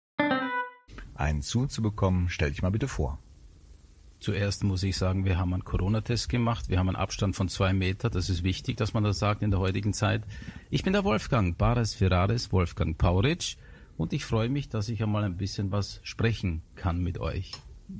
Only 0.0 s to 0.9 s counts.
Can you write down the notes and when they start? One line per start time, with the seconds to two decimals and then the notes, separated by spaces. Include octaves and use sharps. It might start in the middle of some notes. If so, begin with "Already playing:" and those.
0.20 D4
0.31 C4
0.42 B4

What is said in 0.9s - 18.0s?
einen zu uns zu bekommen. Stell dich mal bitte vor. Zuerst muss ich sagen, wir haben einen Corona-Test gemacht. Wir haben einen Abstand von zwei Meter. Das ist wichtig, dass man das sagt in der heutigen Zeit. Ich bin der Wolfgang Bares Ferraris, Wolfgang Pauritsch. Und ich freue mich, dass ich einmal ein bisschen was sprechen kann mit euch.